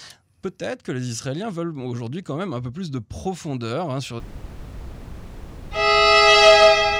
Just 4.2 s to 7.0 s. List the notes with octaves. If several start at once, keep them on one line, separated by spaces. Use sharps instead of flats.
G#4 E5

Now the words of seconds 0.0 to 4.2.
Peut-être que les Israéliens veulent aujourd'hui quand même un peu plus de profondeur hein, sur